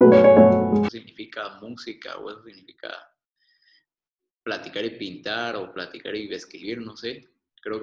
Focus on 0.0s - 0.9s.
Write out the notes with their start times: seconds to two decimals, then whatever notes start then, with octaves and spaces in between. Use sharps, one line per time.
0.01 B2 F#3 A3 B4
0.12 C#5
0.24 C#5
0.36 B2 F#3 A3 C#5
0.72 G#3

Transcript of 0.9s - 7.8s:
significa música o eso significa platicar y pintar o platicar y escribir, no sé, creo